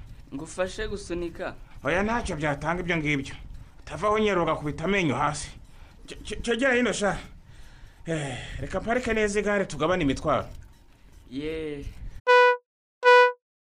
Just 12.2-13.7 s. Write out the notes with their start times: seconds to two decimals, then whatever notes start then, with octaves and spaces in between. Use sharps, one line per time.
12.28 B4
13.05 B4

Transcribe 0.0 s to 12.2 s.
ngufashe gusunika. Oya ntacyo byatanga ibyo ngibyo. Utavaho nyero ugakubita amenyo hasi. Cyogera hino sha. Eh, reka parike neza igare tugabane imitwaro. Ye